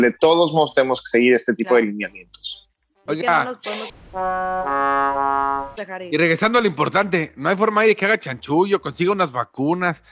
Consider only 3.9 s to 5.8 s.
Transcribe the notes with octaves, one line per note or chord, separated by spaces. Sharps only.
F#3
C#3
C#3